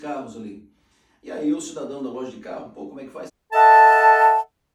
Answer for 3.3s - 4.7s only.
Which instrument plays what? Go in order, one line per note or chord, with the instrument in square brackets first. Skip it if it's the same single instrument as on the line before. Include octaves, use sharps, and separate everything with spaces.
[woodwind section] A4 D#5 E5 F#5 A5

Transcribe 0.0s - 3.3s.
carros ali. E aí o cidadão da loja de carro, pô, como é que faz?